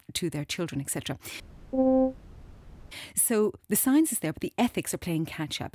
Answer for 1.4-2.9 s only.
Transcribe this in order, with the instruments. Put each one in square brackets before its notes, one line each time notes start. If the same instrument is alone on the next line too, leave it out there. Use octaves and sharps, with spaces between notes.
[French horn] C4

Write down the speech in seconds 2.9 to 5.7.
so the science is there but the ethics are playing catch up.